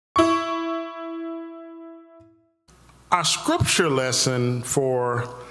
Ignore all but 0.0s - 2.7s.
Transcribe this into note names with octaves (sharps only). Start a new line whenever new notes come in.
E4 C#6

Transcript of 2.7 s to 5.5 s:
our scripture lesson for